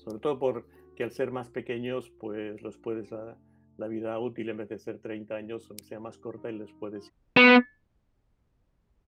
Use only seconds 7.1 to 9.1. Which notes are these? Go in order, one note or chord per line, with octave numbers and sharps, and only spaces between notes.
B3